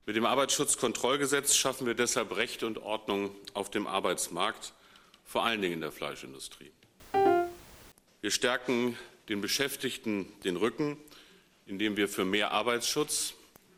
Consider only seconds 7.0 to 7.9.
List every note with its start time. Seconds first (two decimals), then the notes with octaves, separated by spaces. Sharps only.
7.14 G4
7.25 F4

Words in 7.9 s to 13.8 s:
Wir stärken den Beschäftigten den Rücken, indem wir für mehr Arbeitsschutz,